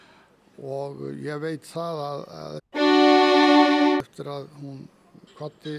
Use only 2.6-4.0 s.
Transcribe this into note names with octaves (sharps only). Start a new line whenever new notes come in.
D4 F#4